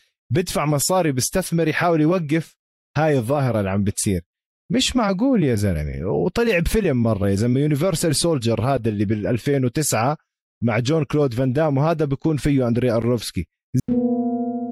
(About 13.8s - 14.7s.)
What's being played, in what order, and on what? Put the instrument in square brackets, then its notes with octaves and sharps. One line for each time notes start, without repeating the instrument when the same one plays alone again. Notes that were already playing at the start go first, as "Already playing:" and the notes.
[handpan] A#3 B3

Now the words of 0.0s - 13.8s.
بدفع مصاري بيستثمر يحاول يوقف. هاي الظاهرة اللي عم بتصير. مش معقول يا زلمة. وطلع بفيلم مرة يا زلمة Universal Soldier هذا اللي بال 2009 مع جون كلود فان دام وهذا بيكون فيه اندري ارلوفسكي